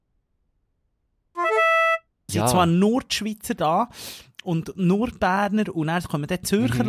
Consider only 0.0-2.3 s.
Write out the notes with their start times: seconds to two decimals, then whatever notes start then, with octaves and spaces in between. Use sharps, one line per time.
1.37 F4
1.44 E5
1.50 A4
1.56 E5